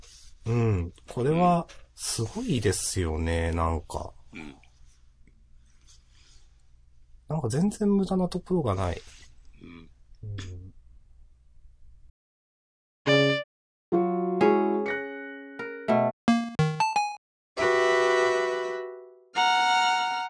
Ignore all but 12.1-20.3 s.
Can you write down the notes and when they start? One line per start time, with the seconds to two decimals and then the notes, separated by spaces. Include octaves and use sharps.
13.07 C#3 D5
13.92 F#3 F4 F#4
14.41 G#3 C#4 E4 F#4 G#4
14.86 F#6 A#6 C#7
15.59 A#4
15.88 B2 A3
16.28 A#3
16.59 D#3
16.80 A5
16.96 G#5
17.58 F#4 G4 B4 E5
19.35 F#5 A#5 F6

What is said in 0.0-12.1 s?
うん。これは、すごいですよね、なんか。うん。なんか全然無駄なところがない。うん。